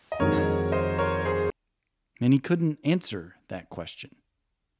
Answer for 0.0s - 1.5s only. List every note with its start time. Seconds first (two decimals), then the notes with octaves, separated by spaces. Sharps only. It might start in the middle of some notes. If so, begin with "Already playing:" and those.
0.12 D#5
0.19 F2 D#3 G#3 D#4 F#4 A#4 C#5
0.72 C5 D#5
0.99 A#4 C#5
1.25 G#4 C5